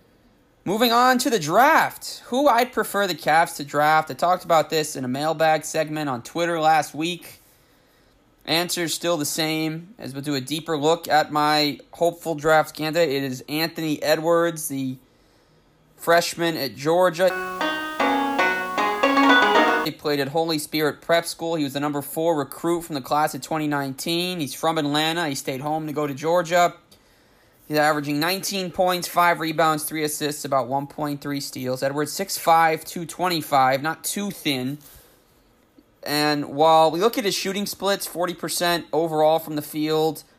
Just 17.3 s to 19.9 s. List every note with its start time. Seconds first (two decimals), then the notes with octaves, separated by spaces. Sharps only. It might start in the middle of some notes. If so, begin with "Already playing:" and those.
Already playing: F#3 F#4
17.61 D#4
18.00 B2 F#3 A#3 C#4
18.39 F#3 F#4
18.78 G#3 G#4
19.03 C#4 C#5
19.17 C#4 C#5
19.23 A#4
19.29 B3 B4
19.42 G#3 G#4
19.55 F#3 A#3 B3 D#4 A#4
19.68 F#4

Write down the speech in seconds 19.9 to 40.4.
He played at Holy Spirit Prep School. He was the number four recruit from the class of 2019. He's from Atlanta. He stayed home to go to Georgia. He's averaging 19 points, 5 rebounds, 3 assists, about 1.3 steals. Edwards 6'5, 225, not too thin. And while we look at his shooting splits, 40% overall from the field,